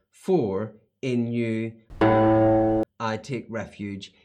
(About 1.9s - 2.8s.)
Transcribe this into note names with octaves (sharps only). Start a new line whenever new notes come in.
A2 F#5